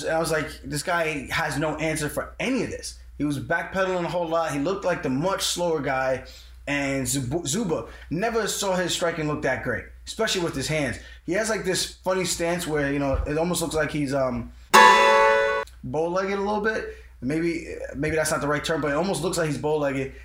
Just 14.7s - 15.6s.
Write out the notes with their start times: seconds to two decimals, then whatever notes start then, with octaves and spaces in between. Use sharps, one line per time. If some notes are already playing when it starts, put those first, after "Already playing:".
14.74 A4 B4 C#5 A5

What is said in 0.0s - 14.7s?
And I was like, this guy has no answer for any of this. He was backpedaling a whole lot. He looked like the much slower guy and Zuba never saw his striking look that great, especially with his hands. He has like this funny stance where you know it almost looks like he's um,